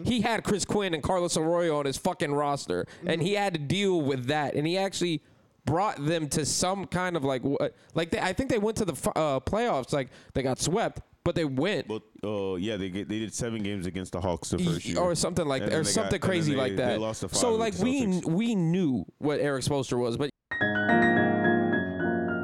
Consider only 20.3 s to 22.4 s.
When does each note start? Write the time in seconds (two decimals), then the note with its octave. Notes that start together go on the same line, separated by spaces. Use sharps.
20.51 A#6
20.61 G#2 G#6
20.75 F#6
20.88 A#3 A#6
20.92 F3
21.02 A#6
21.16 G#2 G#6
21.44 F3 A#3 G#6
21.72 F#2 G#6
21.99 F3 A#3 F#6
22.28 F6